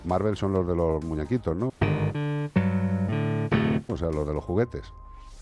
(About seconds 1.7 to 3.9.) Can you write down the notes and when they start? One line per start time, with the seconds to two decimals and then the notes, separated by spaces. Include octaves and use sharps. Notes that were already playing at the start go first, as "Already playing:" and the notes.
1.81 G1 G#2 D3 D#3
2.15 D3
2.56 G2 F#3
3.08 A2 D3
3.51 D1 F2 C3 A3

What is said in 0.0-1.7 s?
Marvel son los de los muñequitos, ¿no?